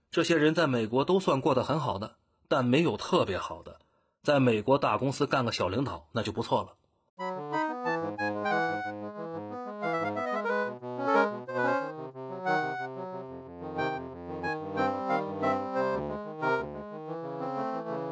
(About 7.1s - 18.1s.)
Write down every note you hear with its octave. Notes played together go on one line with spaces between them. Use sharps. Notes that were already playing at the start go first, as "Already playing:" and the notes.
F#3 B5
D3
D#4 B5
B3
E3 A5
G#2
G#2 G#5
G#3
G5
E3 F#5
G#2
G#2
G#3
E3
G#2
B3
G#3
E3 F5
E5
G#2 F5
B3 E5
D#5
G#3 E5
A#4
G#3 B4
B2
B2
C#4
A4
G#3 A#4
B2
B2 C5
B4
C#4 C5
D#3
C3
C3
F#3
D#3 F#5
C3
C3
F#3
C3
F2
F2
D#3
C3 G5
F2
F2
D#3
D#3 G#5
G2
C4 G5
G3
D#3 F5
G2
C4 E5
G3
C3 C5
D2
G#3
D#3
C3 A#4
D2
G#3
D#3
E3
C#3
C4
A3
E3
C#3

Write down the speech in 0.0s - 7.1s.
这些人在美国都算过得很好的，但没有特别好的。在美国大公司干个小领导那就不错了。